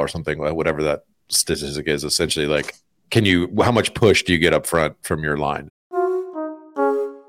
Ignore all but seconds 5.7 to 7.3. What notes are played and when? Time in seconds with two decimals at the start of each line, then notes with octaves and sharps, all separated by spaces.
5.93 F4 F#4
6.35 D#4
6.77 C#4 G#4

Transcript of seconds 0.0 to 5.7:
or something, like whatever that statistic is. Essentially, like, can you how much push do you get up front from your line?